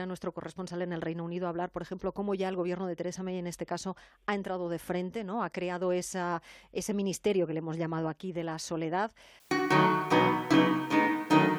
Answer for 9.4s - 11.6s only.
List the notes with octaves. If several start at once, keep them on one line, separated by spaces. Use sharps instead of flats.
F#4
D#3 F#3 A3 D#4 F#4
E2 B2 F#3 B3 D#4
C#3 F#3 B3 D#4 E4
A2 G#3 B3 D#4
D#3 F#3 A3 D#4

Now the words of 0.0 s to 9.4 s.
nuestro corresponsal en el Reino Unido hablar, por ejemplo, cómo ya el gobierno de Teresa May en este caso ha entrado de frente, ¿no? ha creado esa, ese ministerio que le hemos llamado aquí de la soledad